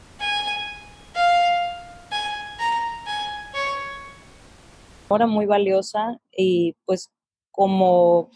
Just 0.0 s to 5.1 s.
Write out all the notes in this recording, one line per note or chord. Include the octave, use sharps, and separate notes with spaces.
G#5
F5
G#5
A#5
G#5
C#5